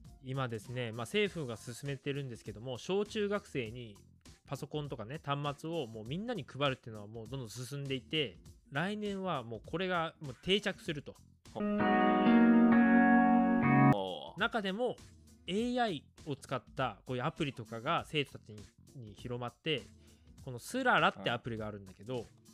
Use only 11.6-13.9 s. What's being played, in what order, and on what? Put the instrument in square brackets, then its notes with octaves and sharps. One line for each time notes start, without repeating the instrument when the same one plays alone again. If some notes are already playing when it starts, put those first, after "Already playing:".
Already playing: [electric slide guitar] G#3
[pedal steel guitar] F#3 B3 D#4 F#4
[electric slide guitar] A#3
[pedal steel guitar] F#3 C#4 F#4
C#3 G#3 D#4 F#4